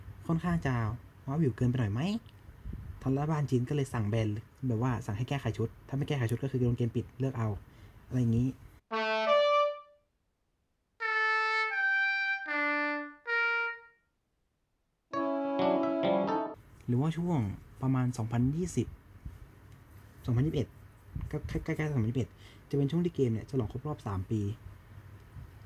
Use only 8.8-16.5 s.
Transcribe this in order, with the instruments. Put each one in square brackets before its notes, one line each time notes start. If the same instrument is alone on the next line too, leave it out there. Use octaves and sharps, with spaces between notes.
[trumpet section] A3
D5
[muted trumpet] A4
G5
D4
A#4
[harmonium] C#4 E4 [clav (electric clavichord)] C#5
[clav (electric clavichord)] F#3 D4
E5
F3 G3
D#4 A4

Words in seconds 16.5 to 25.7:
หรือว่าช่วง ประมาณ 2020 2021 ก็ใกล้ๆ 2021 จะเป็นช่วงที่เกมเนี่ยจะหลองครบรอบ 3 ปี